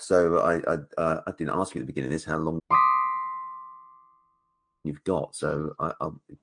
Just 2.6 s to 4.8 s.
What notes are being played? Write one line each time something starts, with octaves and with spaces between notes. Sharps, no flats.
C6 D6 D#6 B6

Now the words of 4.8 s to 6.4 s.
you've got. So I, will